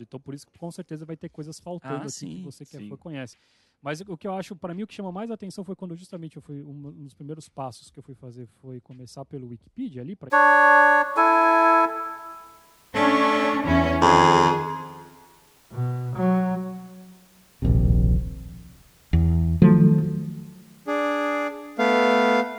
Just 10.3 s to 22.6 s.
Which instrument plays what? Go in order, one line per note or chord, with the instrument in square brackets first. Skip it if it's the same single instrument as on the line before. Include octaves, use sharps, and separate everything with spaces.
[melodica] D4 C#5
E4 A4 G#5
[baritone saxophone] A3 [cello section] C#4 D4
[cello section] E2 C#4 E4
[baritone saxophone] F2 [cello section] D#3 G#4
[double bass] B2
F#3
[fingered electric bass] D1 A#1 D#2 C3
[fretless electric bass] E2
[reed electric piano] D#3 F#3 A3 [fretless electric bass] F3
[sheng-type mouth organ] D4 G#4
A3 B3 F5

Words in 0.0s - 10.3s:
Então, por isso que com certeza vai ter coisas faltando Ah, aqui sim, que você quer, sim. conhece. Mas o que eu acho, para mim, o que chama mais atenção foi quando justamente eu fui. Um um dos primeiros passos que eu fui fazer foi começar pelo Wikipedia ali, para